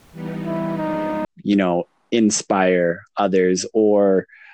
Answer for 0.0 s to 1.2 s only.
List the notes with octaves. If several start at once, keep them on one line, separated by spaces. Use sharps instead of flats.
E3 G3 B3 D#4
E4
F3 G#3 B3 D4 D#4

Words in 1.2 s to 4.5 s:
you know inspire others or